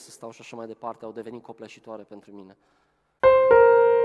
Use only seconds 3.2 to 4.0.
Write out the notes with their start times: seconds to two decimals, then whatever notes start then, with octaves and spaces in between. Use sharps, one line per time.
3.23 C5
3.51 A#4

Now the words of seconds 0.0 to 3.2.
să stau și așa mai departe, au devenit copleșitoare pentru mine.